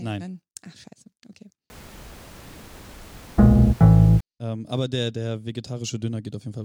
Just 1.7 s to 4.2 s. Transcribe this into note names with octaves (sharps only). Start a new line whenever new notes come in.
D1 B1 A#2 G#3
A#1 A2 E3